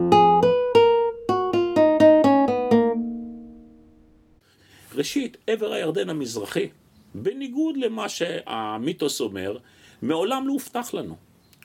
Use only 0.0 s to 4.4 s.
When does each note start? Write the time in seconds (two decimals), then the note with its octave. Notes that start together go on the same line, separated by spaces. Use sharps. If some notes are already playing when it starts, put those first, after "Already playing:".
Already playing: F2 F3
0.12 G#4
0.43 B4
0.75 A#4
1.29 F#4
1.53 F4
1.76 D#4
2.00 D#4
2.24 C#4
2.48 B3
2.71 A#3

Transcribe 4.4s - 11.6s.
ראשית, עבר הירדן המזרחי, בניגוד למה שהמיתוס אומר, מעולם לא הובטח לנו.